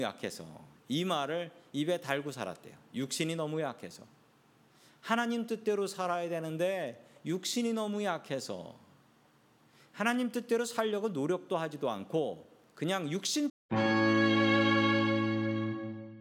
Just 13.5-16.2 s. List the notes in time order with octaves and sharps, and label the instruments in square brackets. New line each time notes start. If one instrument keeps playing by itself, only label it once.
[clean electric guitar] A2 [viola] C#4 C#5